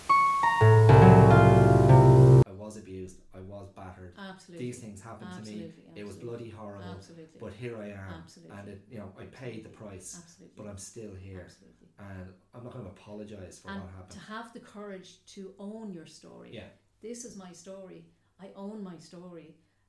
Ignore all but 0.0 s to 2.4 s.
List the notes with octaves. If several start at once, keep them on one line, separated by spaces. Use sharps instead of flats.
C#6
A#5
A2
C2
F#3
F4
C3